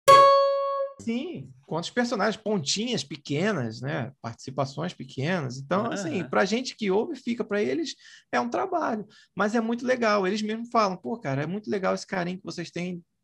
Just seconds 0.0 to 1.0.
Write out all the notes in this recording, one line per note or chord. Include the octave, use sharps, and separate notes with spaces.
C#5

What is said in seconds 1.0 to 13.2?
Sim, quantos personagens, pontinhas pequenas, né? Participações pequenas. Então, ah. assim, para a gente que ouve, fica para eles é um trabalho, mas é muito legal. Eles mesmo falam, pô, cara, é muito legal esse carinho que vocês têm